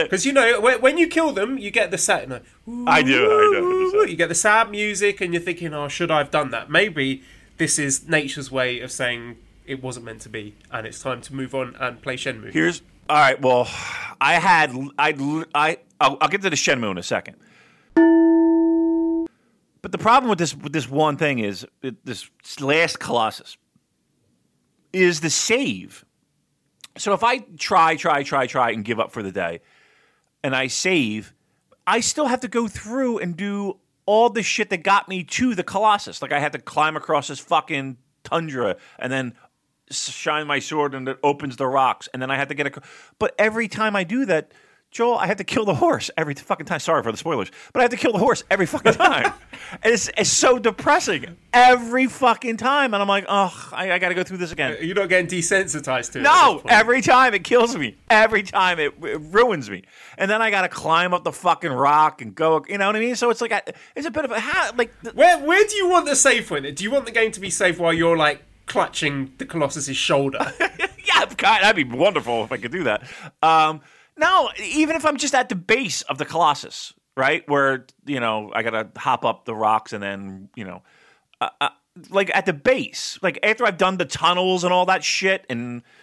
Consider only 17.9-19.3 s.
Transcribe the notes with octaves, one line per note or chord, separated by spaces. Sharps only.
E4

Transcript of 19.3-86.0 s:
But the problem with this with this one thing is it, this last Colossus is the save. So if I try, try, try, try, and give up for the day, and I save, I still have to go through and do all the shit that got me to the Colossus. Like I had to climb across this fucking tundra and then shine my sword and it opens the rocks, and then I had to get a. But every time I do that, Joel, I have to kill the horse every fucking time. Sorry for the spoilers, but I have to kill the horse every fucking time. and it's, it's so depressing every fucking time. And I'm like, oh, I, I got to go through this again. You're not getting desensitized to it. No, every time it kills me. Every time it, it ruins me. And then I got to climb up the fucking rock and go. You know what I mean? So it's like, I, it's a bit of a how, like. Where where do you want the safe point? Do you want the game to be safe while you're like clutching the Colossus's shoulder? yeah, God, that'd be wonderful if I could do that. Um, no, even if I'm just at the base of the Colossus, right, where you know I gotta hop up the rocks and then you know, uh, uh, like at the base, like after I've done the tunnels and all that shit, and